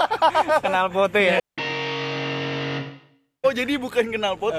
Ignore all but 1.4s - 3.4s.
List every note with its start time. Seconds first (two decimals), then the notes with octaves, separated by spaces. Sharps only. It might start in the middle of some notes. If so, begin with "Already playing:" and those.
1.59 C#3 A#4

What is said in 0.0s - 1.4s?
Kenal foto ya.